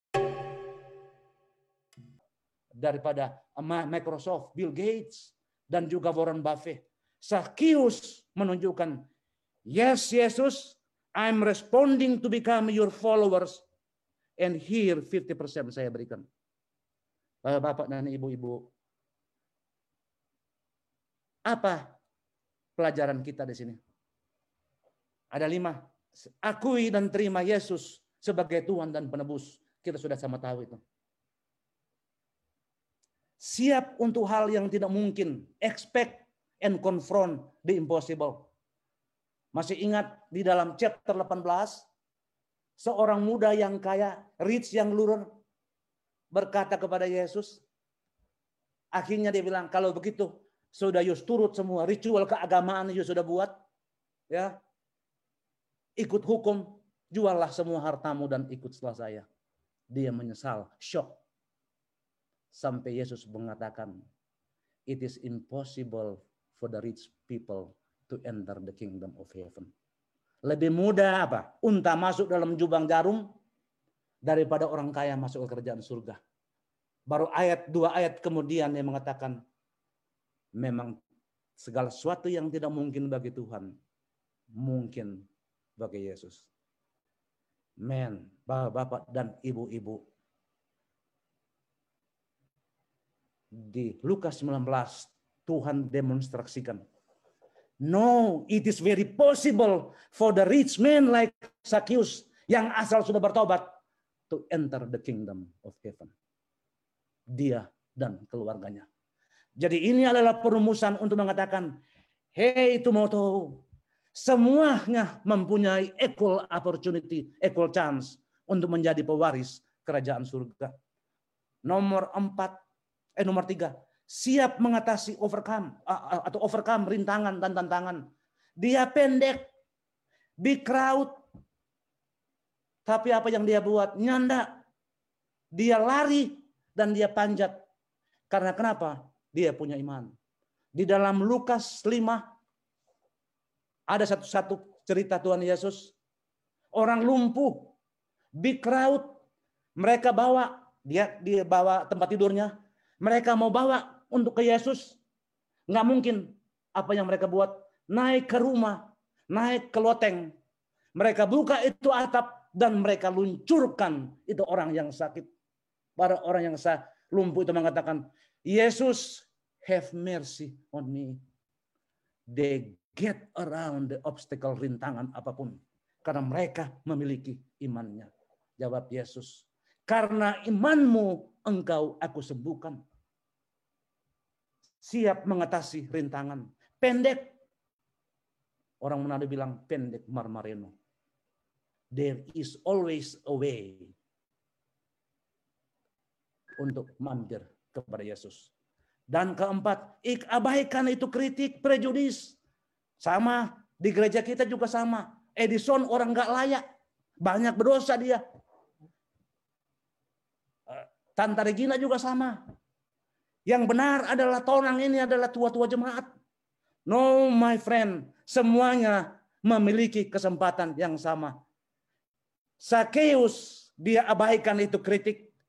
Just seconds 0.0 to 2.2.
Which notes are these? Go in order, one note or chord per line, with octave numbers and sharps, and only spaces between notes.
G4 C#5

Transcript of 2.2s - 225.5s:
Daripada Microsoft, Bill Gates, dan juga Warren Buffett. Sakius menunjukkan, yes Yesus, I'm responding to become your followers. And here 50% saya berikan. Bapak dan ibu-ibu, apa pelajaran kita di sini? Ada lima. Akui dan terima Yesus sebagai Tuhan dan penebus. Kita sudah sama tahu itu. Siap untuk hal yang tidak mungkin. Expect and confront the impossible. Masih ingat di dalam chapter 18? Seorang muda yang kaya, rich yang lurer, berkata kepada Yesus. Akhirnya dia bilang, kalau begitu sudah Yus turut semua ritual keagamaan Yus sudah buat. Ya. Ikut hukum, juallah semua hartamu dan ikut setelah saya. Dia menyesal, shock. Sampai Yesus mengatakan, it is impossible for the rich people to enter the kingdom of heaven. Lebih mudah apa? Unta masuk dalam jubang jarum daripada orang kaya masuk ke kerajaan surga. Baru ayat dua ayat kemudian dia mengatakan memang segala sesuatu yang tidak mungkin bagi Tuhan mungkin bagi Yesus. Men, bapak-bapak dan ibu-ibu. Di Lukas 19, Tuhan demonstrasikan. No, it is very possible for the rich man like Zacchaeus yang asal sudah bertobat to enter the kingdom of heaven. Dia dan keluarganya. Jadi ini adalah perumusan untuk mengatakan, hey tahu, semuanya mempunyai equal opportunity, equal chance untuk menjadi pewaris kerajaan surga. Nomor empat, eh nomor tiga, siap mengatasi overcome atau overcome rintangan dan tantangan. Dia pendek, big crowd, tapi apa yang dia buat? Nyanda. Dia lari dan dia panjat. Karena kenapa? dia punya iman. Di dalam Lukas 5 ada satu-satu cerita Tuhan Yesus. Orang lumpuh, big crowd, mereka bawa dia dia bawa tempat tidurnya. Mereka mau bawa untuk ke Yesus. Nggak mungkin apa yang mereka buat. Naik ke rumah, naik ke loteng. Mereka buka itu atap dan mereka luncurkan itu orang yang sakit. Para orang yang sah, lumpuh itu mengatakan, Yesus have mercy on me. They get around the obstacle rintangan apa pun. Karena mereka memiliki imannya. Jawab Yesus. Karena imanmu engkau aku sembuhkan. Siap mengatasi rintangan. Pendek. Orang Manado bilang pendek marmareno. There is always a way untuk mampir kepada Yesus. Dan keempat, abaikan itu kritik, prejudis. Sama, di gereja kita juga sama. Edison orang nggak layak. Banyak berdosa dia. Eh, Tante Regina juga sama. Yang benar adalah tonang ini adalah tua-tua jemaat. No my friend, semuanya memiliki kesempatan yang sama. Sakeus dia abaikan itu kritik,